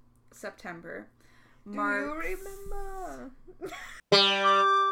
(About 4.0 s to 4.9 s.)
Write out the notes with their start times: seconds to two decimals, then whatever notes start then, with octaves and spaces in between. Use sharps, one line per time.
4.12 G3
4.44 D6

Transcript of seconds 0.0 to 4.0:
September, Do marks. you remember?